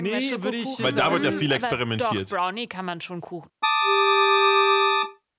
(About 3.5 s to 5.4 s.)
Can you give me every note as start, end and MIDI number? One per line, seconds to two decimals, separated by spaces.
3.63 5.02 81
3.63 5.02 86
3.63 5.02 87
3.83 5.11 67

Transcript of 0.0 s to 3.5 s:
Nee, weil würde ich Weil da wird ja viel experimentiert. Doch, Brownie kann man schon Kuchen.